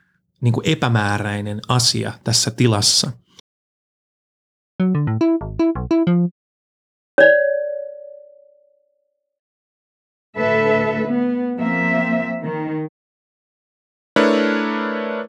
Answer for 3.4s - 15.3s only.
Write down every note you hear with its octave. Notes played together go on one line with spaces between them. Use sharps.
F#3
D3
A2
E4
G#1
E4
B1
E4
F3
C#5 D5
D2 A2 A4 B4 E5
B3
F3 A#3 C4 E5
D#3
A3 D4 E4 A#4 B4 C#5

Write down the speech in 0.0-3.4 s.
niin kuin epämääräinen asia tässä tilassa